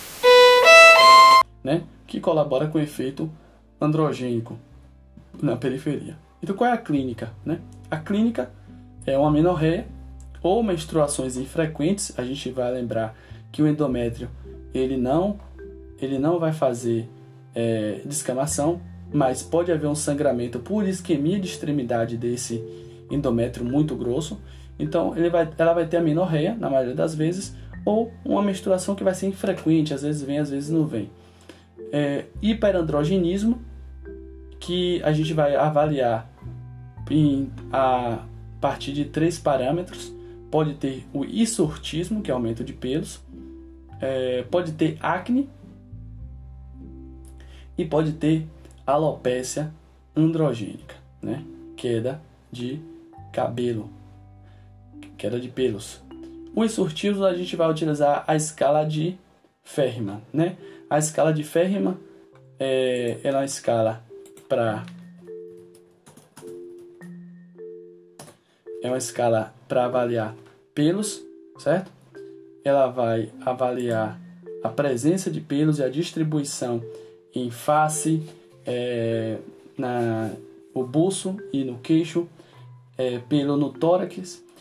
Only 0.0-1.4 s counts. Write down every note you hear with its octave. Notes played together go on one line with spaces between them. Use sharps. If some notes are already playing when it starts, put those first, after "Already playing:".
B4
E5
C6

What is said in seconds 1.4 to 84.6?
né, que colabora com o efeito androgênico na periferia. Então qual é a clínica? Né? A clínica é uma menorreia ou menstruações infrequentes, a gente vai lembrar que o endométrio ele não, ele não vai fazer é, descamação, mas pode haver um sangramento por isquemia de extremidade desse endométrio muito grosso. Então vai, ela vai ter a menorreia, na maioria das vezes, ou uma menstruação que vai ser infrequente, às vezes vem, às vezes não vem. É, hiperandrogenismo, que a gente vai avaliar em, a partir de três parâmetros. Pode ter o hisurtismo, que é aumento de pelos, é, pode ter acne e pode ter alopécia androgênica, né? queda de cabelo, queda de pelos. Os surtidos a gente vai utilizar a escala de Ferriman, né? A escala de Ferriman é, é uma escala para é uma escala para avaliar pelos, certo? Ela vai avaliar a presença de pelos e a distribuição em face, é, na o buço e no queixo, é, pelo no tórax,